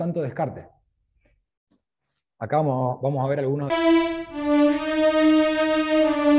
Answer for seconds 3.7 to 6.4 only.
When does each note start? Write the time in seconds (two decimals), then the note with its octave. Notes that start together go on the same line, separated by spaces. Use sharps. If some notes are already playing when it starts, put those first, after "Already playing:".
Already playing: E4
4.29 D4
4.62 D#4
5.29 D#4
5.97 D4